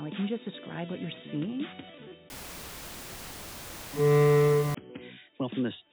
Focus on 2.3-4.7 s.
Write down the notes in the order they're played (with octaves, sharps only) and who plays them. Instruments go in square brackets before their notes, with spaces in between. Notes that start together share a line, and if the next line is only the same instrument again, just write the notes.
[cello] D3 [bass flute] A4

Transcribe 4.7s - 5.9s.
Well, from this